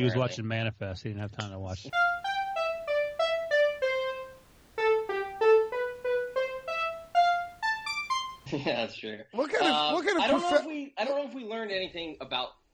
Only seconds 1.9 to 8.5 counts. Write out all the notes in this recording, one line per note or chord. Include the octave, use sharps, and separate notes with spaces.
F5
G5
E5
D5
E5
D5
C5
A4
G4
A4
B4
B4
C5
E5
F5
A5
D6
C6